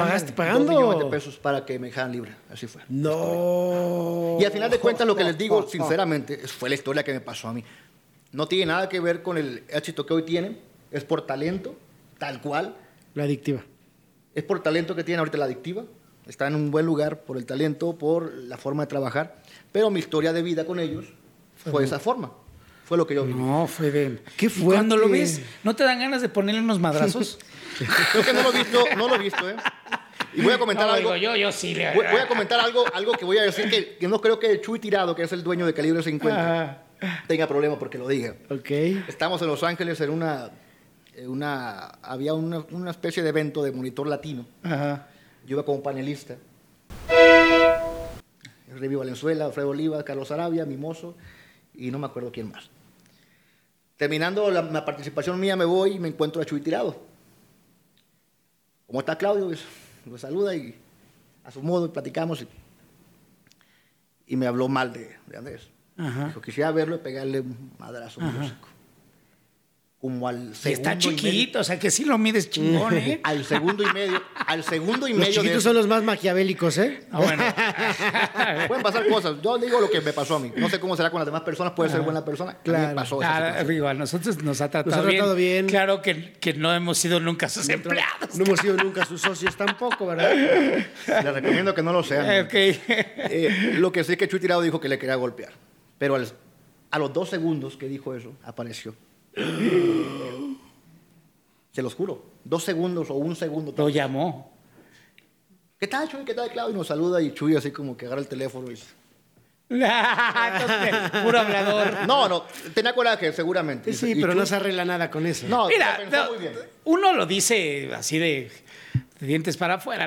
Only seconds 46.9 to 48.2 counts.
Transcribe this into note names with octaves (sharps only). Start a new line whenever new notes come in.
E4 B4 E5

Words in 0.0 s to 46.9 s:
pagaste, dos pagando. millones de pesos para que me dejaran libre. Así fue. No. Y al final de cuentas, lo que les digo, sinceramente, fue la historia que me pasó a mí. No tiene nada que ver con el éxito que hoy tienen. Es por talento, tal cual. La adictiva. Es por talento que tiene ahorita la adictiva. Está en un buen lugar por el talento, por la forma de trabajar. Pero mi historia de vida con ellos fue de esa forma. Fue lo que yo viví. No, fue de. Qué Y Cuando lo ves, ¿no te dan ganas de ponerle unos madrazos? Creo que no lo he visto, no lo he visto, ¿eh? Y voy a comentar No, algo. digo, yo, yo sí le. Voy, voy a comentar algo, algo que voy a decir que, que no creo que Chuy Tirado, que es el dueño de Calibre 50, tenga problema porque lo diga. Ok. Estamos en Los Ángeles en una, una había una, una especie de evento de monitor latino. Ajá. Yo iba como panelista.